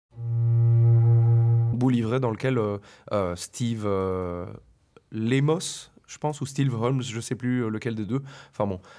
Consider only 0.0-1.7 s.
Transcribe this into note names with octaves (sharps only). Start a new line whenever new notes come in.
A#2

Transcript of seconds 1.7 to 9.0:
beau livret dans lequel Steve Lemos, je pense, ou Steve Holmes, je sais plus euh, lequel des deux. Enfin bon,